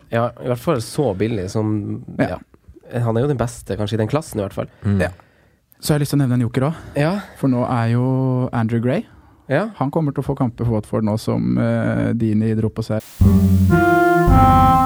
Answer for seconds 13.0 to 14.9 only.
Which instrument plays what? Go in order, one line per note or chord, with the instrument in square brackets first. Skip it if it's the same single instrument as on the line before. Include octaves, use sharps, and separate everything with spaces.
[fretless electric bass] F#2 G3
[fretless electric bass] E3 [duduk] F4
[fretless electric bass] G1 E2 [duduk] C4